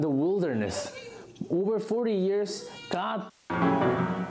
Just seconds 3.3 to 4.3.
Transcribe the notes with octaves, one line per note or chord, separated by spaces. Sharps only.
F2 A2
C#3 F#3 A3 C#4 E4 G4
C2 F2 B2 F#4 D5
F#2